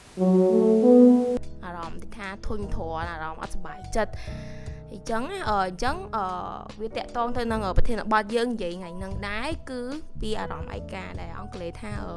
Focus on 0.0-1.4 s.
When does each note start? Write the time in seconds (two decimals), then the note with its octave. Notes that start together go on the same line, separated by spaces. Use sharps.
0.18 F#3
0.50 A3
0.83 B3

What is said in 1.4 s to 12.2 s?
អារម្មណ៍ទីថាធុញទ្រាន់អារម្មណ៍អត់សុបាយចិត្តអញ្ចឹងអញ្ចឹងវាតកតងទៅនឹងប្រធានបទយើងនិយាយថ្ងៃហ្នឹងដែរគឺពីអារម្មណ៍ឯកាដែលអង់គ្លេសថា